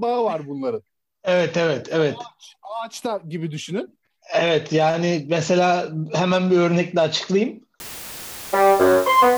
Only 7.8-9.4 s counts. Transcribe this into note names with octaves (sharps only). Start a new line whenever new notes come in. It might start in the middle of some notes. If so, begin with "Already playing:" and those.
G3
F#2
C6
B3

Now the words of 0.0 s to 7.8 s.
bağı var bunların. Evet evet evet. Ağaçta gibi düşünün. Evet yani mesela hemen bir örnekle açıklayayım.